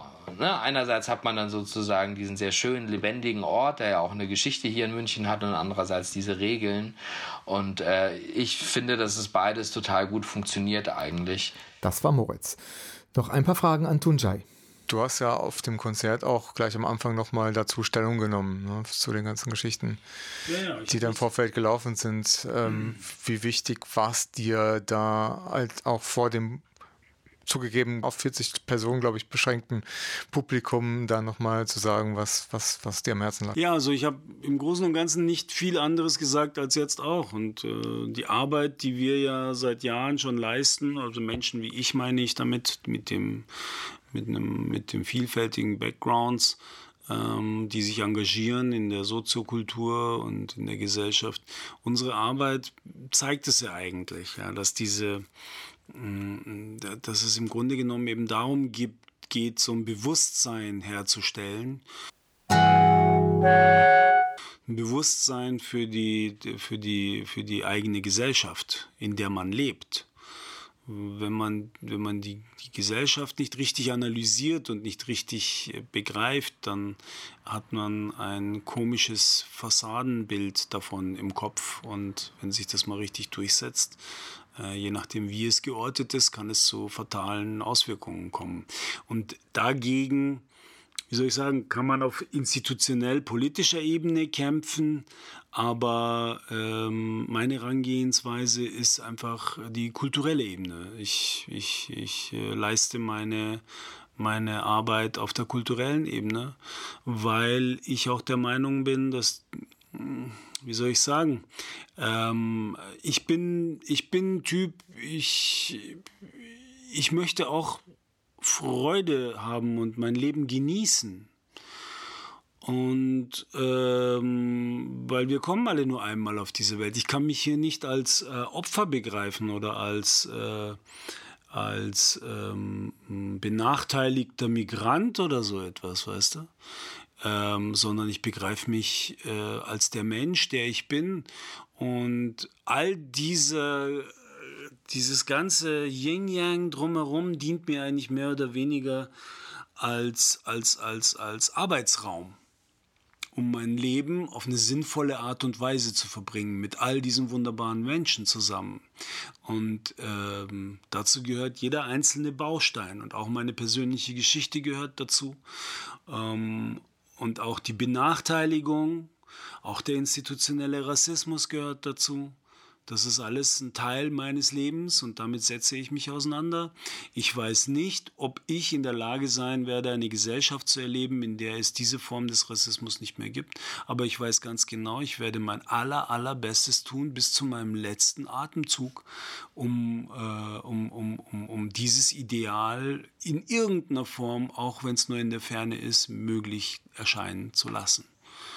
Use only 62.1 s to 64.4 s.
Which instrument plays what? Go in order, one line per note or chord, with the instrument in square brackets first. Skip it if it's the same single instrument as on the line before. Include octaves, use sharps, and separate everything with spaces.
[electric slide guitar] G2 E3 [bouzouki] F#4 G#4 E5 [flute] F#5
[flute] C#5 [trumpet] F#5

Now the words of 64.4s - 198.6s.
ein Bewusstsein für die, für die, für die eigene Gesellschaft, in der man lebt. Wenn man, wenn man die, die Gesellschaft nicht richtig analysiert und nicht richtig begreift, dann hat man ein komisches Fassadenbild davon im Kopf. Und wenn sich das mal richtig durchsetzt, äh, je nachdem, wie es geortet ist, kann es zu fatalen Auswirkungen kommen. Und dagegen, wie soll ich sagen, kann man auf institutionell politischer Ebene kämpfen, aber ähm, meine Herangehensweise ist einfach die kulturelle Ebene. Ich, ich, ich äh, leiste meine meine Arbeit auf der kulturellen Ebene, weil ich auch der Meinung bin, dass wie soll ich sagen? Ähm, ich bin, ich bin Typ, ich, ich möchte auch Freude haben und mein Leben genießen. Und ähm, weil wir kommen alle nur einmal auf diese Welt. Ich kann mich hier nicht als äh, Opfer begreifen oder als, äh, als ähm, benachteiligter Migrant oder so etwas, weißt du? Ähm, sondern ich begreife mich äh, als der Mensch, der ich bin. Und all diese, dieses ganze Yin-Yang drumherum dient mir eigentlich mehr oder weniger als, als, als, als Arbeitsraum um mein Leben auf eine sinnvolle Art und Weise zu verbringen mit all diesen wunderbaren Menschen zusammen. Und ähm, dazu gehört jeder einzelne Baustein und auch meine persönliche Geschichte gehört dazu. Ähm, und auch die Benachteiligung, auch der institutionelle Rassismus gehört dazu. Das ist alles ein Teil meines Lebens und damit setze ich mich auseinander. Ich weiß nicht, ob ich in der Lage sein werde, eine Gesellschaft zu erleben, in der es diese Form des Rassismus nicht mehr gibt. Aber ich weiß ganz genau, ich werde mein aller, allerbestes tun bis zu meinem letzten Atemzug, um, äh, um, um, um, um dieses Ideal in irgendeiner Form, auch wenn es nur in der Ferne ist, möglich erscheinen zu lassen.